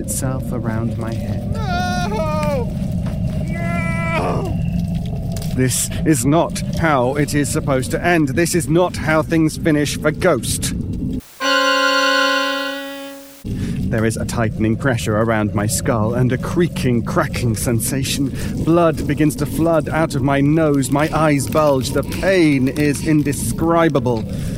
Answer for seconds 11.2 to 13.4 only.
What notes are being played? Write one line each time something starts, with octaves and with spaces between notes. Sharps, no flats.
C#4 C5 F6 F#6